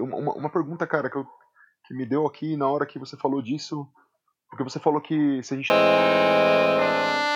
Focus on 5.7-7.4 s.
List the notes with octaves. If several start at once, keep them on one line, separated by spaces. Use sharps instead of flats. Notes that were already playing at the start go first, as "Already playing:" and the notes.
Already playing: A2 E3 G#3 C4
D#4
D4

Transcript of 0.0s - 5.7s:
uma, uma pergunta, cara, que, eu, que me deu aqui na hora que você falou disso, porque você falou que se a gente